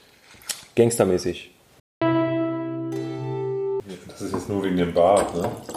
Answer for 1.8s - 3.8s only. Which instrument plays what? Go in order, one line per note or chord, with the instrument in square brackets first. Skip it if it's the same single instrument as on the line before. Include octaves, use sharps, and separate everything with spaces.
[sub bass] C3 [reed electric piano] E4
[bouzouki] G4 A4